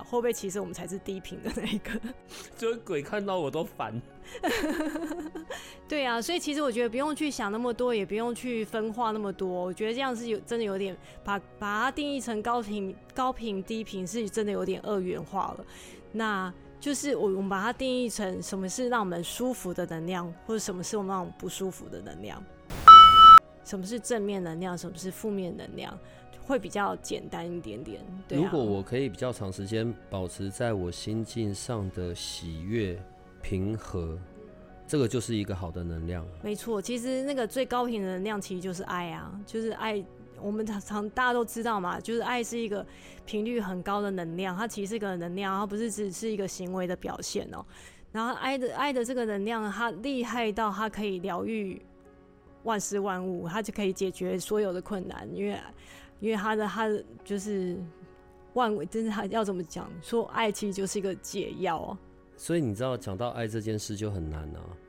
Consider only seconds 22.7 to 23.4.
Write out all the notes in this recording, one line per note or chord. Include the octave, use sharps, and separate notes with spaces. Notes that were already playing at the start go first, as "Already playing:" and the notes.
E6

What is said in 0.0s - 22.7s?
会不会其实我们才是低频的那一个？就是鬼看到我都烦。对啊，所以其实我觉得不用去想那么多，也不用去分化那么多。我觉得这样是有真的有点把把它定义成高频、高频、低频，是真的有点二元化了。那就是我我们把它定义成什么是让我们舒服的能量，或者什么是我们让我们不舒服的能量？